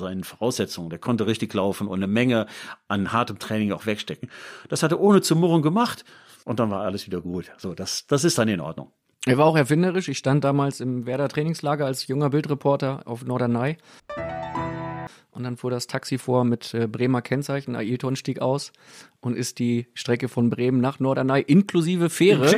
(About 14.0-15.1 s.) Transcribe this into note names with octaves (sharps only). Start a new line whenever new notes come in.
D5
E2 C3 E3 E5
F#5
A5
E2 C3 E3 B5